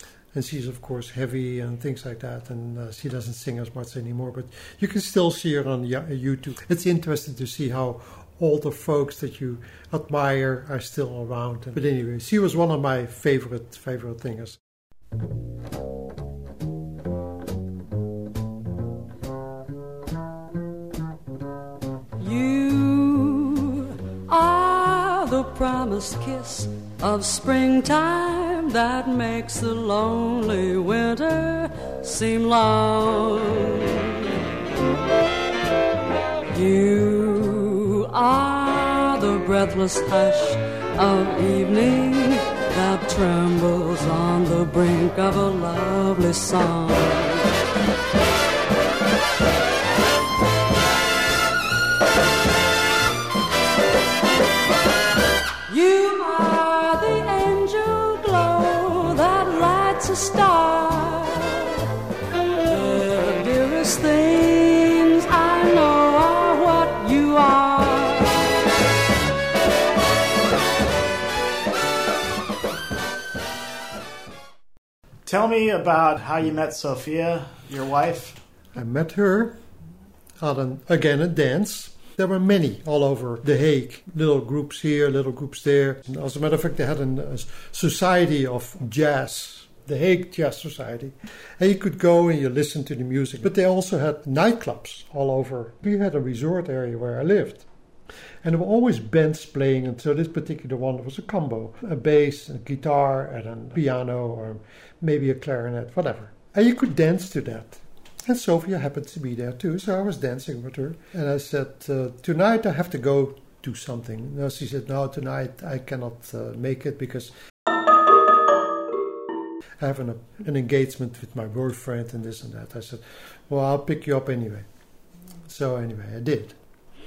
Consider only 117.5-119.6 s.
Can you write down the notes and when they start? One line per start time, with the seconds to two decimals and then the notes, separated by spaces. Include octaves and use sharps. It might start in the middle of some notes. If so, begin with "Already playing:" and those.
117.67 E4 E5 E6
117.87 D#5 D#6
118.07 G4 A#4 D#5 D#6
118.28 D#5 D#6
118.48 E4 D5 D6
118.88 G4 A#4
119.29 E4